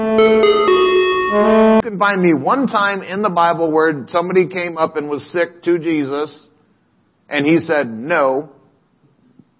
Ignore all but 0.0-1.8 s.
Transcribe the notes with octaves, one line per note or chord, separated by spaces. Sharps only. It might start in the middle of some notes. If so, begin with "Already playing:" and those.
Already playing: A3
A4
G#4
F#4
G#3
A3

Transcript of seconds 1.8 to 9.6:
can find me one time in the Bible where somebody came up and was sick to Jesus and he said no,